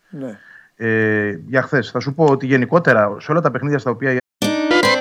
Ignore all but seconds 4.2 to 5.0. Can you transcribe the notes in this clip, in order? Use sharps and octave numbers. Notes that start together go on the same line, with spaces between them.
D4 D#4
F4 B4
C4 D4 B4 C6